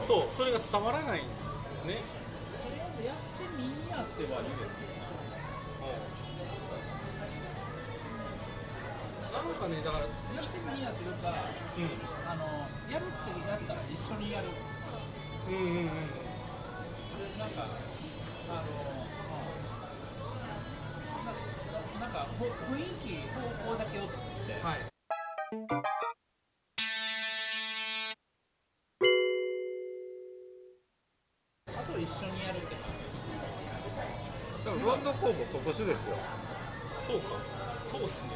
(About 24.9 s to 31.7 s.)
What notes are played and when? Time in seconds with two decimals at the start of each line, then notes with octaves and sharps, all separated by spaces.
25.10 E5 G#5 E6
25.38 D#5 G5
25.52 A3
25.69 C3 D4 B4 F5 D6 C7
25.84 D#5 G5 G#5 C6 D6
26.00 A#4 E5 D6 D#6
26.79 A3
29.01 F#4 G#4 B4 C7 F#7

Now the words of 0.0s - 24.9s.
そうそれが伝わらないんですよね。やってみんやってはなんかねだからやってみんやっていうかうんあのやるってやったら一緒にやるうんうんうんなんかあのななんかほ雰囲気方向だけを作って、はい。